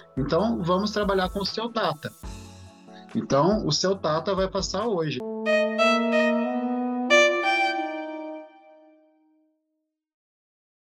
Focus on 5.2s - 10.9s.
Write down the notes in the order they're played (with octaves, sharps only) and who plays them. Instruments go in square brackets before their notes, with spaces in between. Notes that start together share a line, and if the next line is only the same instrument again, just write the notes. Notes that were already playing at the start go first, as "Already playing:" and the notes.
Already playing: [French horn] A3
[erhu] D#5
[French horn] A#3 [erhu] E5
[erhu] D#5
[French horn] B3
[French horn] F4 [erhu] D5
[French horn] E4 [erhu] G5
[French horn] D#4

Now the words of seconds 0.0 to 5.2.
Então, vamos trabalhar com o seu tata. Então, o seu Tata vai passar hoje.